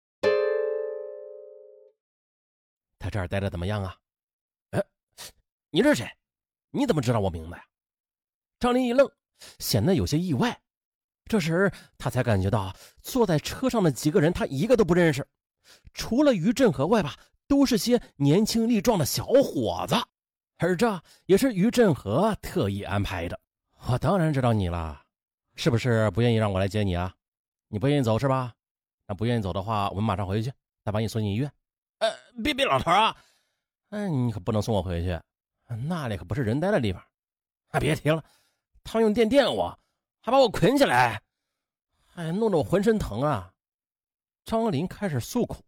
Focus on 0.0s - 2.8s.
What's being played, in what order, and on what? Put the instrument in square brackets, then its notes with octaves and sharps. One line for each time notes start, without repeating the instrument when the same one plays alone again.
[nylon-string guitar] G#4 A4 C5 D5